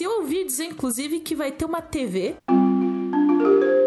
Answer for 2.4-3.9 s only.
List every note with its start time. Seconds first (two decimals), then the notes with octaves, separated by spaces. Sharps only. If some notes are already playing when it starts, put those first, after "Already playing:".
2.48 G3 C4 F4
2.81 F4
3.13 D4
3.29 F4
3.40 A#4
3.45 G4
3.62 C5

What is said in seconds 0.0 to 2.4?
E eu ouvi dizer, inclusive, que vai ter uma TV.